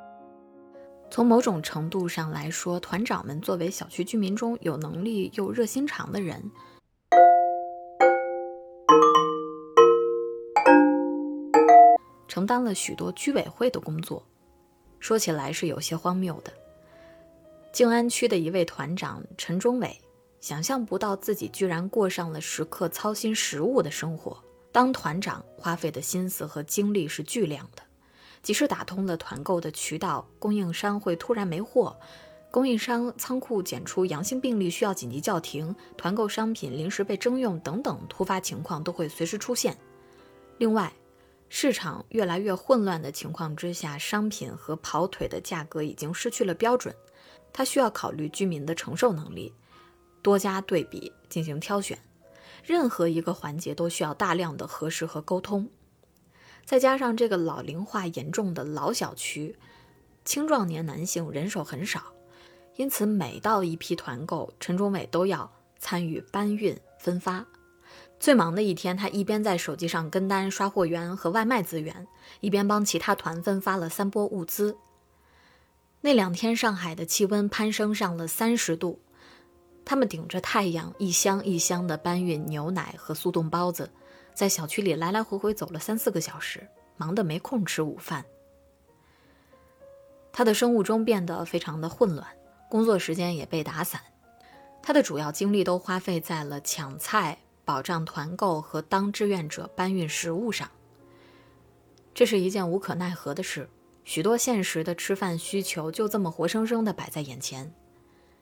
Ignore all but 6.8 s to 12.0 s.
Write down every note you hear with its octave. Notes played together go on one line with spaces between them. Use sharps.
F4 C5 F5
F4 C5 G5
D#4 A#4 C6
D6
C6
F4 A#4 C6
G#5
D4 F4 C5 A#5
D#4 A#4 G#5
F5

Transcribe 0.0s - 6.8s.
从某种程度上来说，团长们作为小区居民中有能力又热心肠的人，